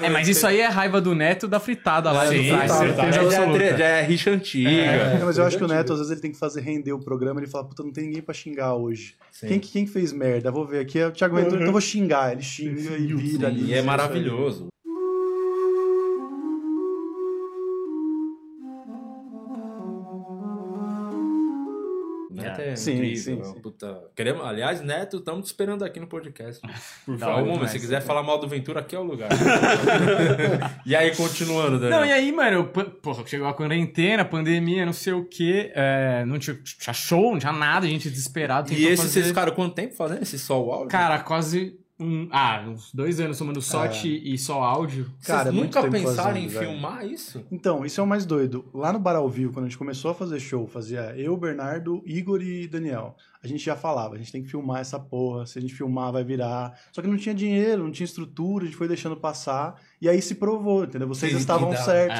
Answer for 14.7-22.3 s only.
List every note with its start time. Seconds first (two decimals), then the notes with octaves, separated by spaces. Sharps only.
14.85 E4
14.95 F#4
16.17 C4
16.29 C#4
16.40 D#4
16.58 D#4
16.76 F#4
16.94 E4
17.12 F#4
17.49 F#4
17.85 D#4
18.58 C4
18.86 A3
18.93 C4
19.24 C4
19.30 A3
19.47 C4
19.54 A3
19.78 F#3
20.03 F#3
20.21 F#3
20.39 G#3
20.57 F#3
20.75 G#3
21.11 D#4
21.47 C#4
21.66 G#4
21.83 F#4
22.01 E4